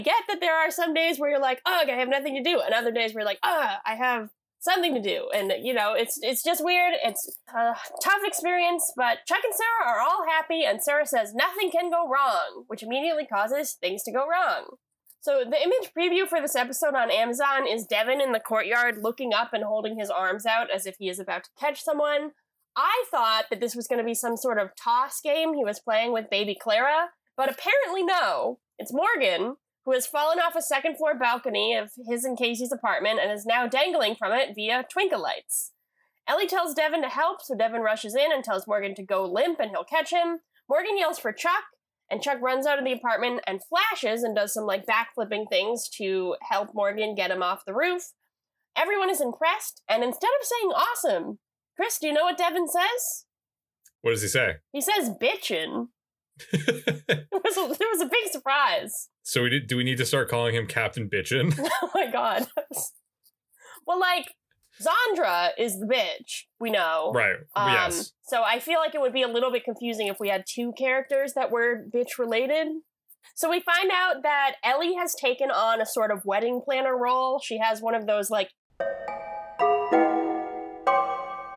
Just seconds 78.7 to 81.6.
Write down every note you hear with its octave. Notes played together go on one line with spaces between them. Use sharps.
C#5 E5
G#5
G#4 F5 B5
E4 F#4 B4 D#5 F#5 G5
C#5 G5 C6 D6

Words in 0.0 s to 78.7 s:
get that there are some days where you're like, "Ugh, I have nothing to do," and other days where you're like, "Ugh, I have something to do." And you know, it's it's just weird. It's a tough experience, but Chuck and Sarah are all happy, and Sarah says nothing can go wrong, which immediately causes things to go wrong. So the image preview for this episode on Amazon is Devin in the courtyard looking up and holding his arms out as if he is about to catch someone. I thought that this was going to be some sort of toss game he was playing with baby Clara, but apparently no. It's Morgan, who has fallen off a second floor balcony of his and Casey's apartment and is now dangling from it via twinkle lights. Ellie tells Devin to help, so Devin rushes in and tells Morgan to go limp and he'll catch him. Morgan yells for Chuck, and Chuck runs out of the apartment and flashes and does some like backflipping things to help Morgan get him off the roof. Everyone is impressed, and instead of saying awesome, Chris, do you know what Devin says? What does he say? He says bitchin'. it, was a, it was a big surprise. So we did, do we need to start calling him Captain Bitchin? oh my god. well, like Zandra is the bitch. We know, right? Um, yes. So I feel like it would be a little bit confusing if we had two characters that were bitch related. So we find out that Ellie has taken on a sort of wedding planner role. She has one of those like